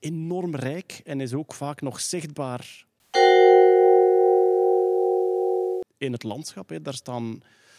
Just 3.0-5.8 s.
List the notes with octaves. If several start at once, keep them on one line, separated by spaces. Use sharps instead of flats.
F#4 A#4 C5 F#5 G5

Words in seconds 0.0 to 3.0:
enorm rijk en is ook vaak nog zichtbaar